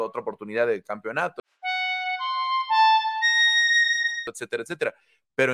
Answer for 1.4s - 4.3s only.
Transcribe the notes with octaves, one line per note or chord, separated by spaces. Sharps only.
F#5
C6
A5
A#6